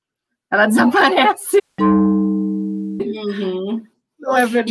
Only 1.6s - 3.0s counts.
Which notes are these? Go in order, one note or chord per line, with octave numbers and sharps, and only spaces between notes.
G3 D#4 A4 C6